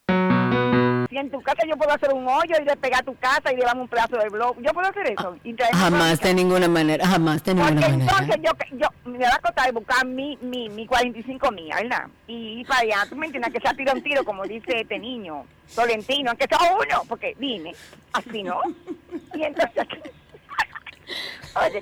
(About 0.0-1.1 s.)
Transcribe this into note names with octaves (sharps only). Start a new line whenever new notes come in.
F#3
B2
B3
B2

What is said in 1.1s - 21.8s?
si en tu casa yo puedo hacer un hoyo y despegar tu casa y llevarme un pedazo de blog, yo puedo hacer eso. Y Jamás de ninguna manera, jamás de ninguna Porque manera. entonces yo, yo me voy a acostar y buscar mi, mi, mi 45 mía, ¿verdad? Y para allá, tú me entiendes, que sea tiro un tiro, como dice este niño, Tolentino, aunque sea uno, porque dime, así no. Y entonces, oye,